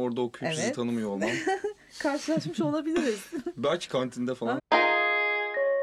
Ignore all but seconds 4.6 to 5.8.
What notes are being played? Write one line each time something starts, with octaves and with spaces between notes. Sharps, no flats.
D#4 F4 G#4 A#4
C#5 A#6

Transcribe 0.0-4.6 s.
orada okuyup sizi Evet. tanımıyor olmam. Karşılaşmış olabiliriz. Belki kantinde falan